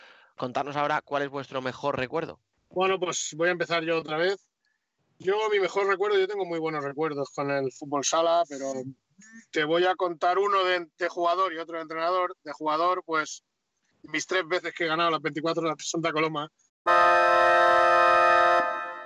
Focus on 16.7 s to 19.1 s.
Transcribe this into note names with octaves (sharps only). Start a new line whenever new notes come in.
F4 C5 D#5 E5 A5 D#6